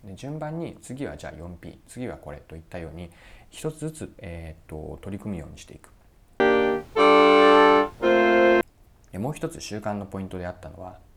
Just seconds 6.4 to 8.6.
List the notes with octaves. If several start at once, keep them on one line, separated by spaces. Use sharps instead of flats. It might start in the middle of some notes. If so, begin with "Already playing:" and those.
Already playing: D#3 A#3 D4 G4
G3 D4 F4 A4
A#2 A3 C4 F4 C5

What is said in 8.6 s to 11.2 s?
でもう一つ習慣のポイントであったのは